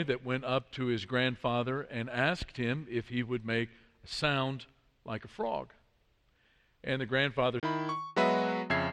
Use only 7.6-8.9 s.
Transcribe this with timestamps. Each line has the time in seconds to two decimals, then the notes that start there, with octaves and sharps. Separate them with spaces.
7.63 D#3 E4 B5
7.89 C#6
8.16 F#3 G#3 B3 F#4 B4 E5
8.70 F2 C#3 E5 G#6 C7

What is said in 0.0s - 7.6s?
that went up to his grandfather and asked him if he would make a sound like a frog. And the grandfather